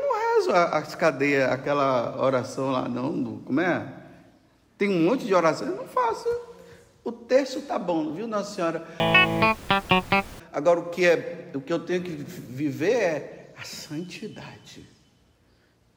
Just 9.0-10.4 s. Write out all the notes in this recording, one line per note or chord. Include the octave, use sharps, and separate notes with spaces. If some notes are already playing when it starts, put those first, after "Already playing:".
Already playing: A2 E3
F#4
A3
G3
F#3
G3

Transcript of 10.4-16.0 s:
Agora o que, é, o que eu tenho que viver é a santidade.